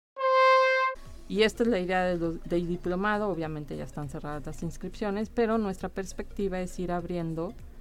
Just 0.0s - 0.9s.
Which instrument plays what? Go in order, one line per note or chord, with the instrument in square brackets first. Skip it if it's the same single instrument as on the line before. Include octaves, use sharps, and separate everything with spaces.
[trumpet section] C5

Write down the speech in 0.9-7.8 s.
Y esta es la idea del, diplomado, obviamente ya están cerradas las inscripciones, pero nuestra perspectiva es ir abriendo